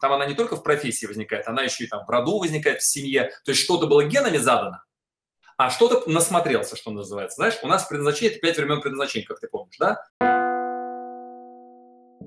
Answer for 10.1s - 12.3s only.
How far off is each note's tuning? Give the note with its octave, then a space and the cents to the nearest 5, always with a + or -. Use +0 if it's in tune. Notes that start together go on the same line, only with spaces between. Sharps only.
B3 +0 F4 -10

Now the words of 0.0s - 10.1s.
Там она не только в профессии возникает, она еще и там в роду возникает, в семье. То есть что-то было генами задано, а что-то насмотрелся, что называется. Знаешь, у нас предназначение– это пять времен предназначения, как ты помнишь, да?